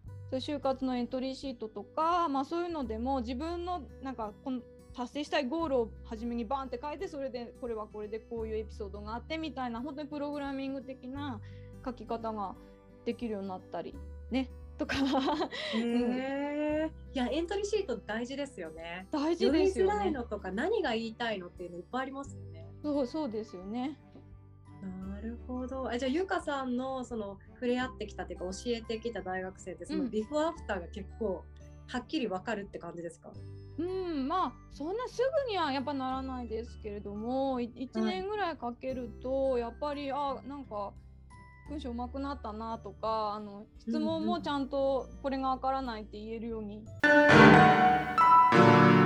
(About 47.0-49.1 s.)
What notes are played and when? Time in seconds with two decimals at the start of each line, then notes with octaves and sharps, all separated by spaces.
47.03 D4 F#6 A6
47.29 C#2 G2 D#3 A3
47.54 F#5
48.18 B5 E6
48.52 A#2 D3 F#3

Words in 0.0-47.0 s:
就活のエントリーシートとか、まあ、そういうのでも自分のなんかこの達成したいゴールを初めにバンって書いてそれでこれはこれでこういうエピソードがあってみたいな本当にプログラミング的な書き方ができるようになったりねとかへえ、 いやエントリーシート大事ですよね。大事ですよね。のとか何が言いたいのっていうのいっぱいありますよね。そうそうですよね。なるほど。あじゃあゆかさんのその触れ合ってきたっていうか教えてきた大学生ってそのうんビフォーアフターが結構はっきりわかるって感じですか？うんまあそんなすぐにはやっぱならないですけれども1年ぐらいかけると、やっぱりあなんか 文章上手くなったなとかあの質問もちゃんとこれがわからないって言えるように